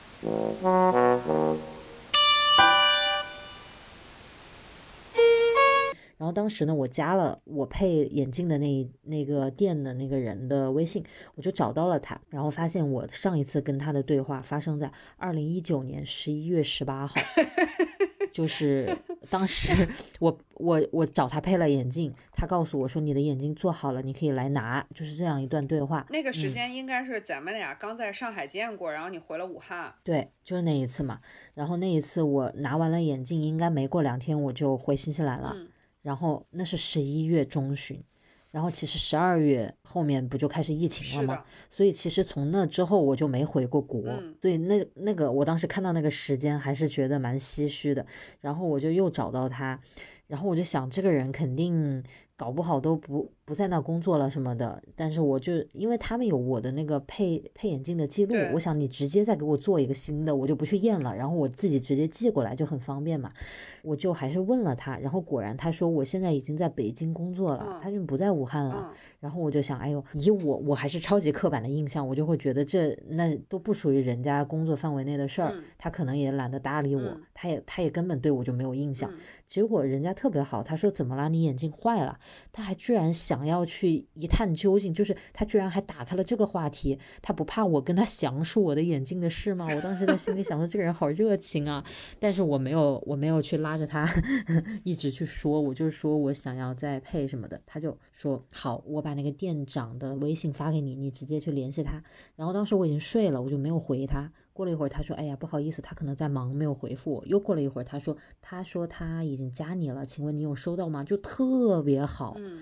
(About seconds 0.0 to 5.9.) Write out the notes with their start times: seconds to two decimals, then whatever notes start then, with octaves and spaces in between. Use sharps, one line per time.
0.22 A1
0.63 F#3
0.92 B2
1.25 D#2
2.15 D5
2.58 G5 B5 F#6
5.16 A#4
5.56 C#5